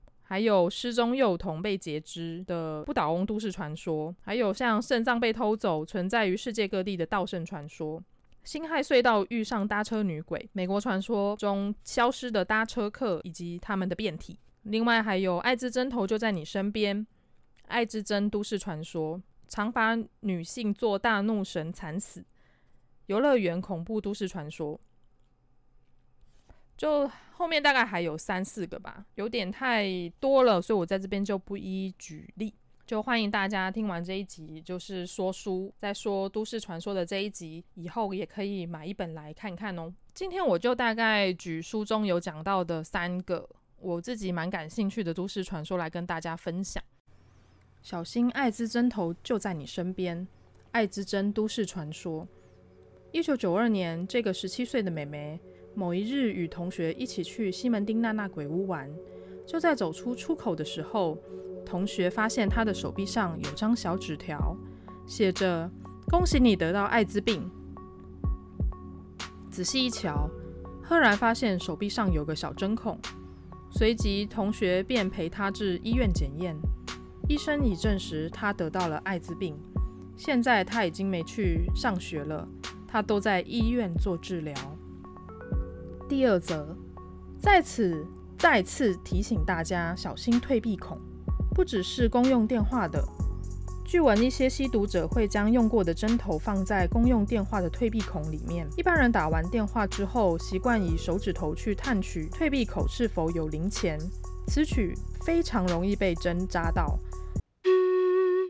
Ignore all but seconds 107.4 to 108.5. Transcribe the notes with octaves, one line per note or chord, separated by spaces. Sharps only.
F#4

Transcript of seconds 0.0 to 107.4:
还有失踪幼童被截肢的不倒翁都市传说，还有像肾脏被偷走、存在于世界各地的盗肾传说，辛亥隧道遇上搭车女鬼，美国传说中消失的搭车客以及他们的变体。另外还有爱之针头就在你身边，爱之针都市传说，长发女性做大怒神惨死，游乐园恐怖都市传说。就后面大概还有三四个吧，有点太多了，所以我在这边就不一一举例。就欢迎大家听完这一集，就是说书在说都市传说的这一集以后，也可以买一本来看看哦。今天我就大概举书中有讲到的三个我自己蛮感兴趣的都市传说来跟大家分享。小心艾滋针头就在你身边，艾滋针都市传说。一九九二年，这个十七岁的妹妹。某一日，与同学一起去西门町娜娜鬼屋玩，就在走出出口的时候，同学发现她的手臂上有张小纸条，写着“恭喜你得到艾滋病”。仔细一瞧，赫然发现手臂上有个小针孔，随即同学便陪她至医院检验，医生已证实他得到了艾滋病。现在他已经没去上学了，他都在医院做治疗。第二则，在此再次提醒大家小心退避孔，不只是公用电话的。据闻一些吸毒者会将用过的针头放在公用电话的退避孔里面。一般人打完电话之后，习惯以手指头去探取退避口是否有零钱，此举非常容易被针扎到，